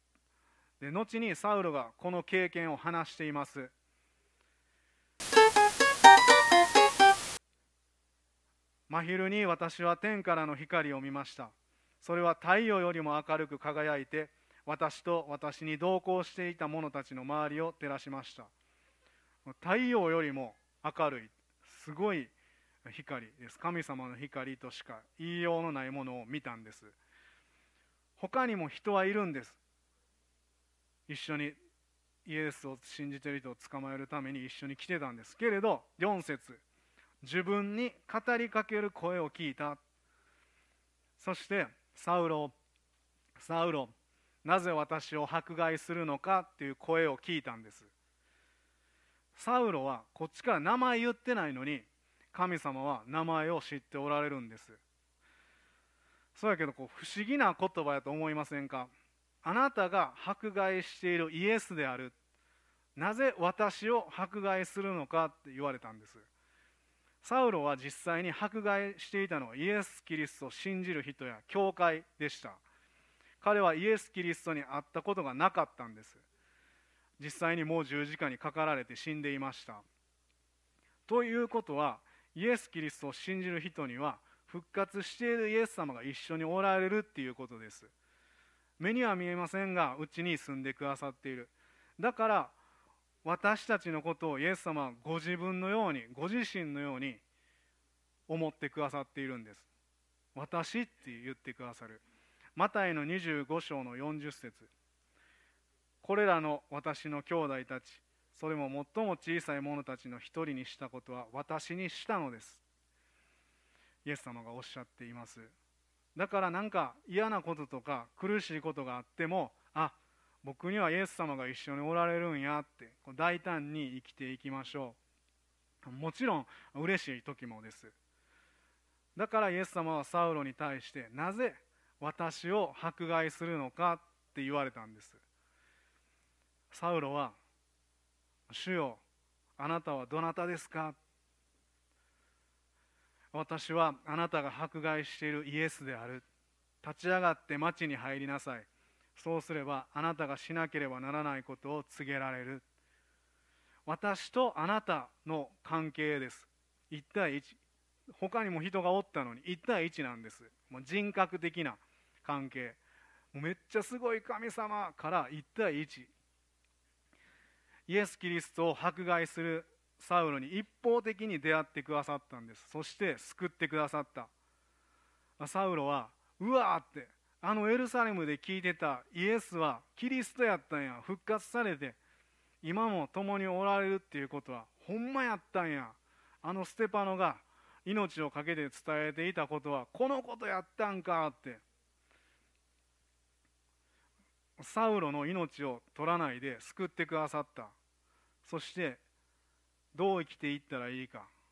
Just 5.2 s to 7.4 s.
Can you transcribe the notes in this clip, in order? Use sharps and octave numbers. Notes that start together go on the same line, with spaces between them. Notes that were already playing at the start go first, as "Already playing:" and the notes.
A4 C#5
G#4
C#5
G4 A#5
B5
B4 D5 A#5
F4
G#4 C#5
G4